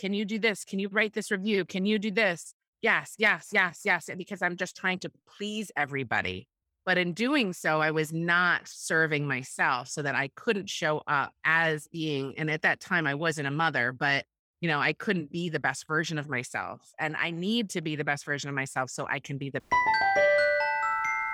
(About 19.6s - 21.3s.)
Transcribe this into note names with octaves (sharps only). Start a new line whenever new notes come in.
B5 B6
A5
G6
G5
D5 B6
F#6
A5
E6
C7